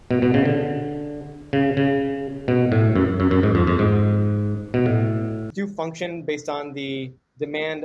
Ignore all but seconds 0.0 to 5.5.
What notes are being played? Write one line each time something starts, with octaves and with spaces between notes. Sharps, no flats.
B2
B2
C#3
D3
C#3
C#3
B2
A2
F#2
F#2
F#2
G#2
F2
F2
G#2
B2
A2